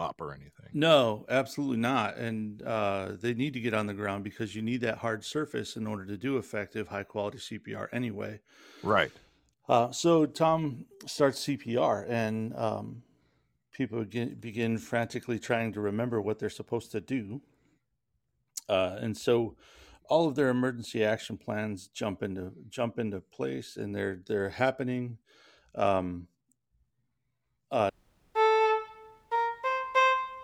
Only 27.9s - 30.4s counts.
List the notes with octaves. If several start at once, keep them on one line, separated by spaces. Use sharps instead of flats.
A4
A#4
C5
C5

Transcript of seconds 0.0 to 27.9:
up or anything. No, absolutely not. And uh, they need to get on the ground because you need that hard surface in order to do effective, high quality CPR anyway. Right. Uh, so Tom starts CPR, and um, people begin, begin frantically trying to remember what they're supposed to do. Uh, and so all of their emergency action plans jump into jump into place, and they're they're happening. Um, uh,